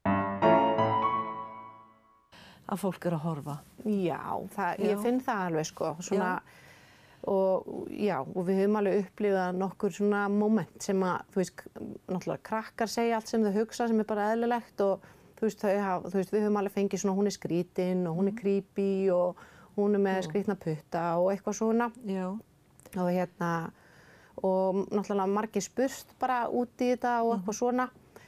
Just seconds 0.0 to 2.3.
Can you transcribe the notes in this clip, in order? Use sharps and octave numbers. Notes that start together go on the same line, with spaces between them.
G2
E3 A3 C#4 F4 A#5
A2 B5
C#6